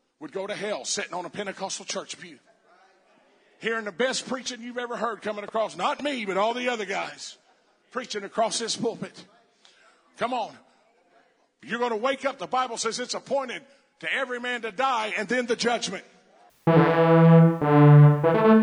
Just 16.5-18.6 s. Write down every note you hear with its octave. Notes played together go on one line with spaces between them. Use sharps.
E3
D3
E3
D3
E3
A3
A3